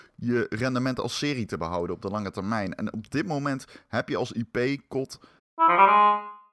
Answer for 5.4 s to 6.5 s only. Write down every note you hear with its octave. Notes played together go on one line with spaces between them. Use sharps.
E4
F3
G3
G#3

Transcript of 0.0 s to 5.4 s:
je rendement als serie te behouden op de lange termijn. En op dit moment heb je als IP-kot,